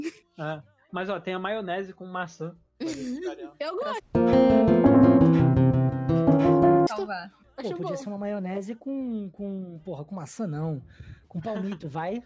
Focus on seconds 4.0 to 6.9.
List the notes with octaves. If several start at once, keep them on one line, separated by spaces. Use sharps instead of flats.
F3 A#3
C4
A3
F3 B3
A2 C#4
C4
F3
E3
C3
C3
C3
C3
E3
D#3 C#4
D#3 F4
F#3 F4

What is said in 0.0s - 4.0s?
É. Mas ó, tem a maionese com maçã. Eu gosto.